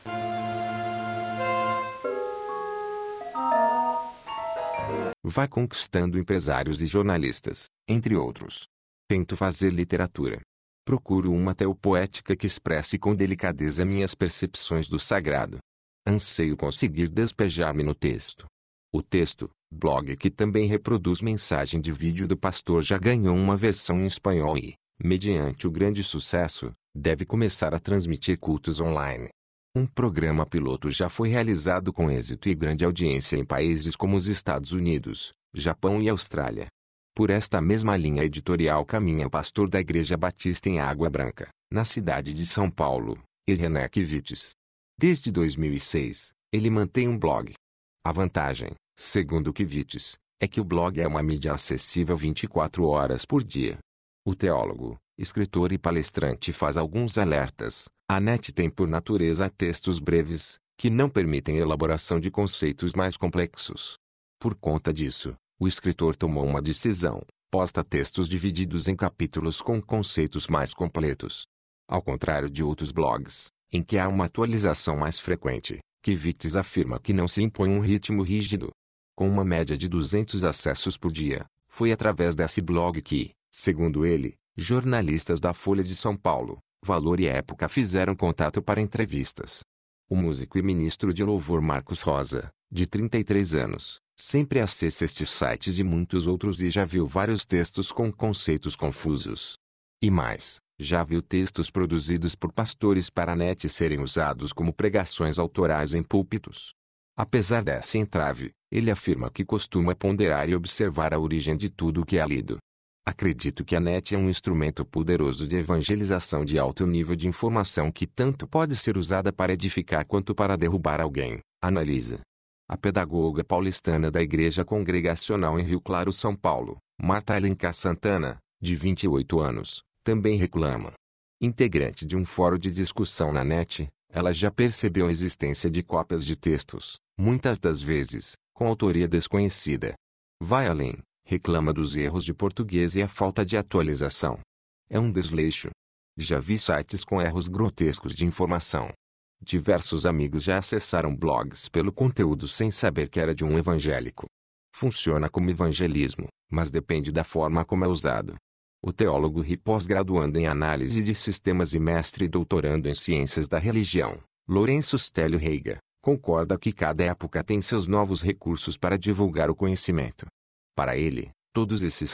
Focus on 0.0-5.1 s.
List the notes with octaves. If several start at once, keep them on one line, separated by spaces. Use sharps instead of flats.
A2 F4 F5
C5
G4 G#4 B4 D5
C#6
F5
C4 A#5 D#6
A#3 D#5 E5
B3 A4
A5 A#5 C#6 F7
E5
B4 D#5 E5 G#5 A#5
G#1 C#5 D#5 A#5 D7
G3 A#3 E4
F#3 A3 A#3 F4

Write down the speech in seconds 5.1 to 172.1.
vai conquistando empresários e jornalistas, entre outros. Tento fazer literatura. Procuro uma teopoética que expresse com delicadeza minhas percepções do sagrado. Anseio conseguir despejar-me no texto. O texto, blog que também reproduz mensagem de vídeo do pastor já ganhou uma versão em espanhol e, mediante o grande sucesso, deve começar a transmitir cultos online. Um programa piloto já foi realizado com êxito e grande audiência em países como os Estados Unidos, Japão e Austrália. Por esta mesma linha editorial caminha o pastor da Igreja Batista em Água Branca, na cidade de São Paulo, Irené Kivitz. Desde 2006, ele mantém um blog. A vantagem, segundo Kivitz, é que o blog é uma mídia acessível 24 horas por dia. O teólogo, escritor e palestrante faz alguns alertas, a net tem por natureza textos breves, que não permitem elaboração de conceitos mais complexos. Por conta disso, o escritor tomou uma decisão, posta textos divididos em capítulos com conceitos mais completos. Ao contrário de outros blogs, em que há uma atualização mais frequente, Kivitz afirma que não se impõe um ritmo rígido. Com uma média de 200 acessos por dia, foi através desse blog que, segundo ele, jornalistas da Folha de São Paulo, Valor e Época fizeram contato para entrevistas. O músico e ministro de louvor Marcos Rosa, de 33 anos, sempre acessa estes sites e muitos outros e já viu vários textos com conceitos confusos. E mais, já viu textos produzidos por pastores para a net serem usados como pregações autorais em púlpitos. Apesar dessa entrave, ele afirma que costuma ponderar e observar a origem de tudo o que é lido. Acredito que a net é um instrumento poderoso de evangelização de alto nível de informação que tanto pode ser usada para edificar quanto para derrubar alguém, analisa. A pedagoga paulistana da Igreja Congregacional em Rio Claro, São Paulo, Marta Alencar Santana, de 28 anos, também reclama. Integrante de um fórum de discussão na net, ela já percebeu a existência de cópias de textos, muitas das vezes, com autoria desconhecida. Vai além reclama dos erros de português e a falta de atualização. É um desleixo. Já vi sites com erros grotescos de informação. Diversos amigos já acessaram blogs pelo conteúdo sem saber que era de um evangélico. Funciona como evangelismo, mas depende da forma como é usado. O teólogo e pós-graduando em análise de sistemas e mestre doutorando em ciências da religião, Lourenço Stélio Reiga, concorda que cada época tem seus novos recursos para divulgar o conhecimento. Para ele, todos esses